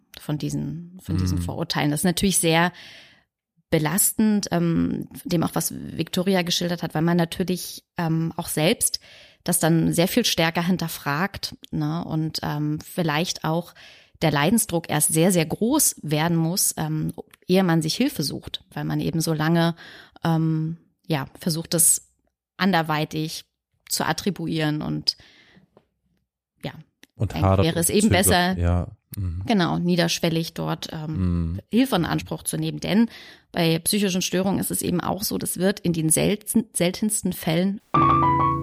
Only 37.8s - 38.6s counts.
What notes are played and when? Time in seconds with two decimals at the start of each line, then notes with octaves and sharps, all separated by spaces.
37.94 E2 C#3 E3 D6
38.02 C#6
38.09 D6
38.22 B5
38.40 C#6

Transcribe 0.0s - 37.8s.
von diesen, von diesen mhm. Vorurteilen. Das ist natürlich sehr belastend, ähm, dem auch was Victoria geschildert hat, weil man natürlich ähm, auch selbst das dann sehr viel stärker hinterfragt ne, und ähm, vielleicht auch der Leidensdruck erst sehr, sehr groß werden muss, ähm, ehe man sich Hilfe sucht, weil man eben so lange ähm, ja, versucht es anderweitig zu attribuieren und ja, und wäre es eben besser, ja. Mhm. genau, niederschwellig dort ähm, mhm. Hilfe in Anspruch zu nehmen. Denn bei psychischen Störungen ist es eben auch so, das wird in den selten, seltensten Fällen